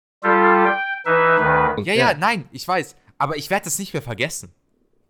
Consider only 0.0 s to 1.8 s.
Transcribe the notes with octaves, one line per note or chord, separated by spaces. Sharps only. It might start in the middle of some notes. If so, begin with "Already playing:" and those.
G3 F4 G4 A4
G5
E3 D#4 B4 E5
D2 D#3 B4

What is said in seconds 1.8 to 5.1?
ein, ja, ja, nein, ich weiß. Aber ich werde das nicht mehr vergessen.